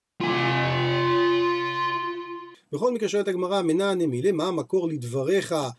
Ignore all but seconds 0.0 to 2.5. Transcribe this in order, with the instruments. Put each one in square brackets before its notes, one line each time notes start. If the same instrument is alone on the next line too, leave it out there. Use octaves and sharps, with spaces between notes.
[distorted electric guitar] F4 G#5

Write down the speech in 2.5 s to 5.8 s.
בכל מקרה שואלת הגמרא, מנע נמילה, מה המקור לדבריך